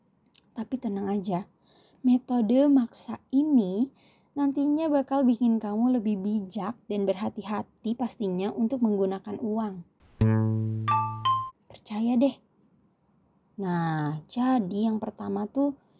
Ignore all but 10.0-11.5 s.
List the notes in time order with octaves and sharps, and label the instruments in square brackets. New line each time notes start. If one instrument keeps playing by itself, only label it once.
[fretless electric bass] A2
[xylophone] A5 D6
C6